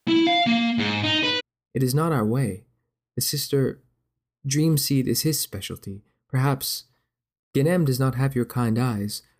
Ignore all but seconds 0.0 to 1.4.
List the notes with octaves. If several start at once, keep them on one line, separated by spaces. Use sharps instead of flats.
E4
F5
A#3
G#2
D#4
B4